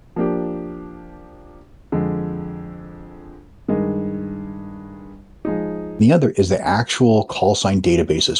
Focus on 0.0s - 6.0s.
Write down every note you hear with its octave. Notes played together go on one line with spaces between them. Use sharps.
F3 A#3 D4 G4
F2 D3 G#3
G2 D#3 G#3
F3 G#3 D#4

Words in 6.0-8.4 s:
the other is the actual call sign databases